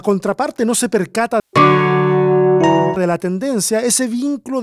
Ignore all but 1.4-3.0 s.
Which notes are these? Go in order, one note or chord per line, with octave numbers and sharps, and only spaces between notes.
D3 F#3 F#4 C#6 D6
E3 E4 A#5